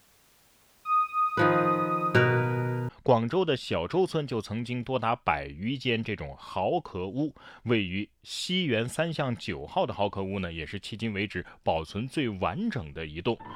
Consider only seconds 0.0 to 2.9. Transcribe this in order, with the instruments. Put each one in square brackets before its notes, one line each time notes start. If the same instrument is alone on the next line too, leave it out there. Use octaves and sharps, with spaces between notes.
[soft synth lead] D#6
[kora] D#3 F3 B4
B2 A#4 B4